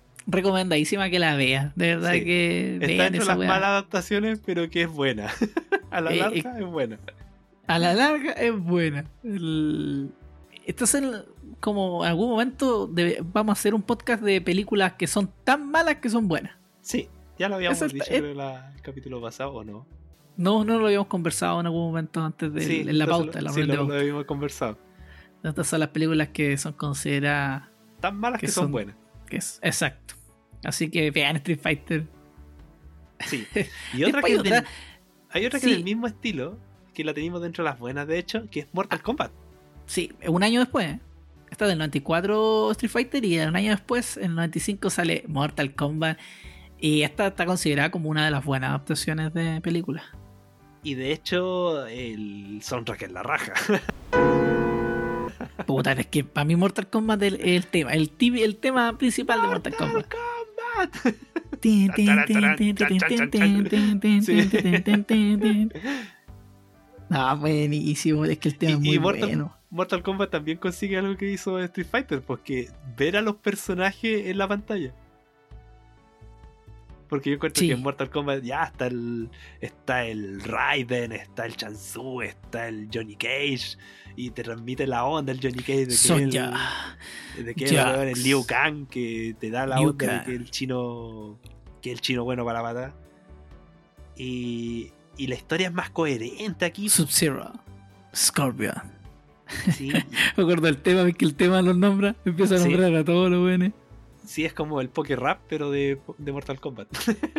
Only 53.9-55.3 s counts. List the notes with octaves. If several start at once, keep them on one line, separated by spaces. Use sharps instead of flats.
D2 C#3 F3 A#3 B4
A#3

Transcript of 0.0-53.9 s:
recomendadísima que la veas, de verdad Sí. que Está vean entre esa las weá. malas adaptaciones, pero que es buena. A la Eh, larga es buena. A la larga es buena. El- Entonces, como en algún momento debe- vamos a hacer un podcast de películas que son tan malas que son buenas. Sí, ya lo habíamos dicho la- el capítulo pasado, ¿o no? No, no lo habíamos conversado en algún momento antes de sí, en la pauta, lo- la sí, lo, lo habíamos conversado. Estas son las películas que son consideradas Tan malas Que que, son, son- buenas. que es exacto. Así que vean Street Fighter. Sí. Y otra que es del- otra- hay otra que Sí. es del mismo estilo, que la tenemos dentro de las buenas, de hecho, que es Ah. Mortal Kombat. Sí, un año después. ¿eh? Está del 94 Street Fighter y un año después, en el 95, sale Mortal Kombat. Y esta está considerada como una de las buenas adaptaciones de películas. Y de hecho, el soundtrack es la raja.